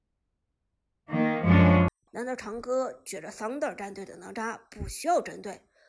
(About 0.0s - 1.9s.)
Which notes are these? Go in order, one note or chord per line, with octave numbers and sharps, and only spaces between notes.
D#3 A#3
F#2 F3 G#3 C#4 D4